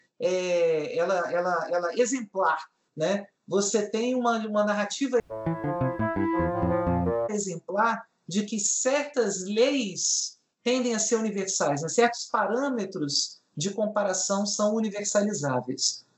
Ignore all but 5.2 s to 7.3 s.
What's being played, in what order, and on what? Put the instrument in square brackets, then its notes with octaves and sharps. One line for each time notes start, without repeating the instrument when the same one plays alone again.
[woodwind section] A2
[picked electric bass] E3 [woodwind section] E4
[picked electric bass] D3 [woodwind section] F3
[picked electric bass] C3 [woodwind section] E4
[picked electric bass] A2 [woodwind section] E4
[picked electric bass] G2 [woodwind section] E4
[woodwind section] F3
[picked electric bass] E2
[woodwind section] A2
[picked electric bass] F2
[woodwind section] F3
[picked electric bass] F2 [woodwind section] A#2
[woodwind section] A#2